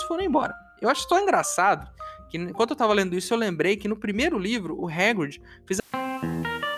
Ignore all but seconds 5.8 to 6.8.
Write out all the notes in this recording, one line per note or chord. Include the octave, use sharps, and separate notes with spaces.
C4
E2
A#4
D5